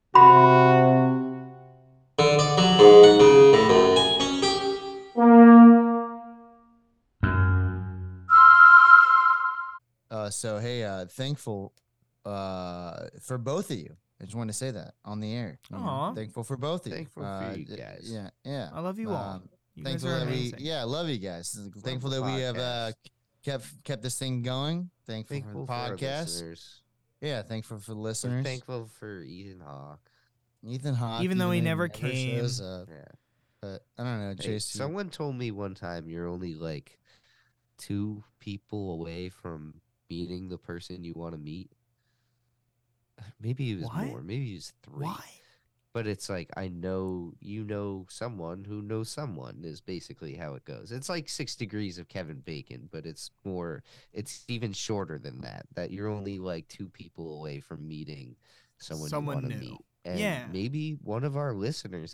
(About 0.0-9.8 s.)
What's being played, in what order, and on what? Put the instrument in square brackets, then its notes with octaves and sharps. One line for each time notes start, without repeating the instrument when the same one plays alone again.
[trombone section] C3 [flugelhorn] F#4 [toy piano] B5
[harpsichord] D3
D5
F#3
G#2
F#5
C#3
A2
F#2
G#5
C#4
G4
[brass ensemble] A#3
[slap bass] F#2
[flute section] C6 E6 F6